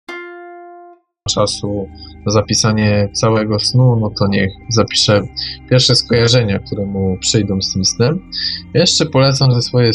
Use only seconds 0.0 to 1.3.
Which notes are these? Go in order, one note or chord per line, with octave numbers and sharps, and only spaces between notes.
F4